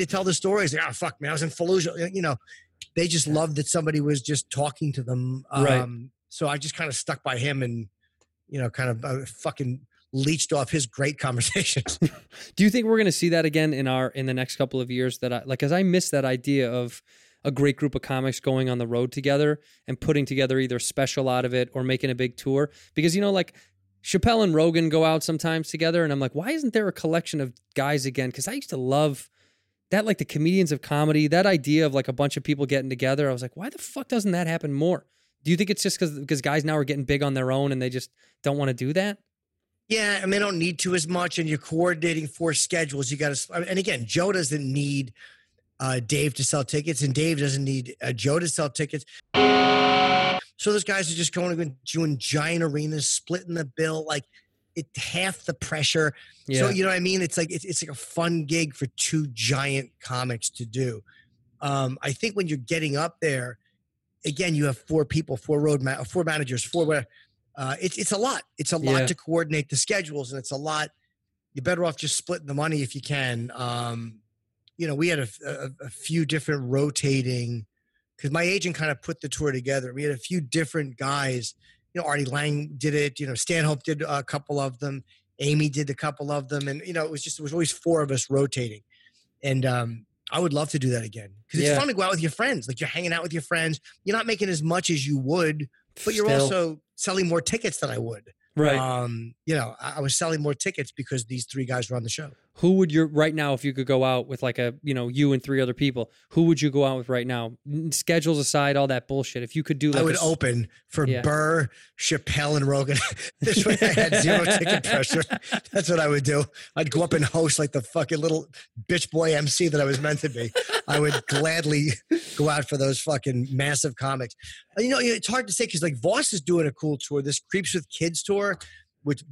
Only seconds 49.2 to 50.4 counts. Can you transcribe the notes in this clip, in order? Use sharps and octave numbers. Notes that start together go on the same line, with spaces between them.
F#3 G#3 C4 G#4 F#5